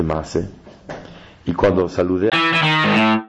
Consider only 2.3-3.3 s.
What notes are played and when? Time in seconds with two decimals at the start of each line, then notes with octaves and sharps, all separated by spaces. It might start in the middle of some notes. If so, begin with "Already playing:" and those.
2.33 E3
2.53 E3
2.63 D#3
2.84 G#2
2.93 A2